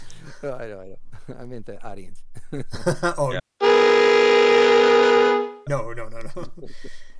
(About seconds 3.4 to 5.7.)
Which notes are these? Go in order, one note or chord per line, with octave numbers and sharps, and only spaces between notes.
B3 G#4 A#4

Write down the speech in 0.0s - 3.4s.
yeah. Oh, I know, I know. I meant the audience. oh Yeah.